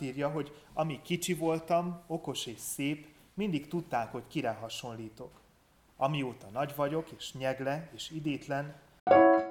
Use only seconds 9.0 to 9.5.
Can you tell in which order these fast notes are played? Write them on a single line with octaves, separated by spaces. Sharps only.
F#5 C#5 E4